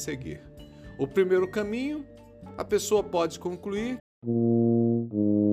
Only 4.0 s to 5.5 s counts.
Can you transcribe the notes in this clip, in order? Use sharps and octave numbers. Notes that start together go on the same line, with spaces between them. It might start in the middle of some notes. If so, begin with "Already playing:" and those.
A#2
G#2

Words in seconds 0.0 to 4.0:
seguir. O primeiro caminho a pessoa pode concluir